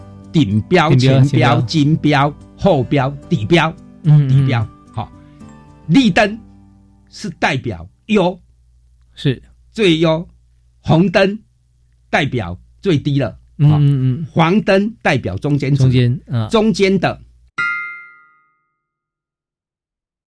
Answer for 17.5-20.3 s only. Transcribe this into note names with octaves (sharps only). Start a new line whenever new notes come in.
D#6 F6 B6 C7 D#7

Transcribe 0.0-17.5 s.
顶标、前标、金标、后标、底标，嗯，底标，好，绿灯是代表优，是。最优，红灯代表最低了，嗯嗯，黄灯代表中间，中间，中间的。